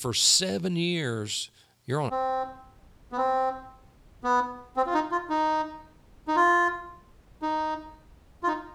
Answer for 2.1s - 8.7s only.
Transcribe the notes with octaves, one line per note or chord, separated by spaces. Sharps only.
C4
B3
C4
B3
C4
F4
D#4
F4
D#4
D#4
F4
D#4
F4
D#4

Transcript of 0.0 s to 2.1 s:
for seven years, you're on